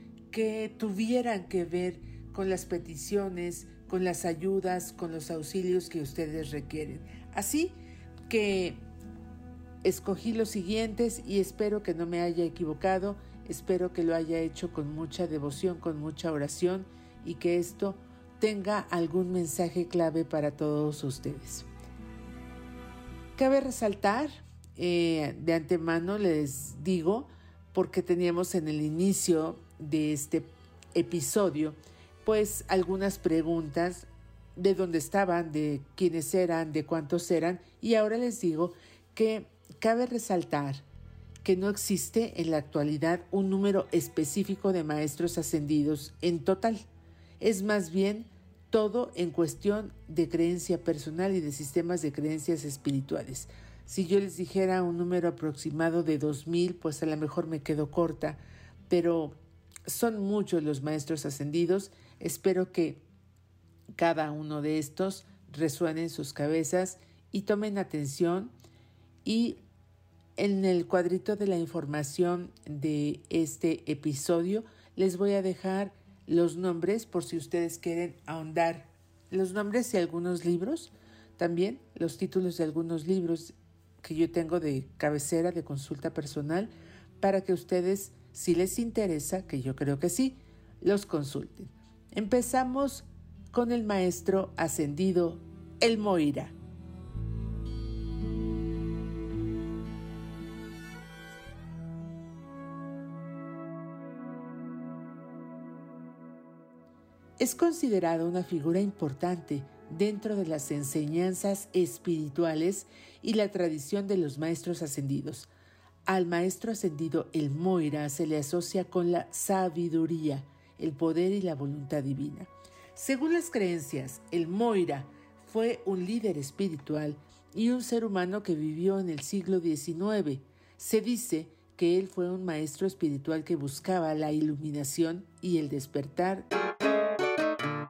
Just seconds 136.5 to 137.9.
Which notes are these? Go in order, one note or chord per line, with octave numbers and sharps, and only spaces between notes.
F#3 G3 A3 A#3 F4 G#4
G#3 A3 C#4 G#4 D#5
F#4 A4 D5
A3 A#3 D#4
A#2 D3